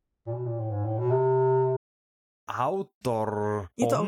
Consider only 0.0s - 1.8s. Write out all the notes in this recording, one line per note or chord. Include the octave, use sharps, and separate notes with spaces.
A#2
B2
A#2
A2
G#2
A2
B2
C3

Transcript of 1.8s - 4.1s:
Autor... Je to on...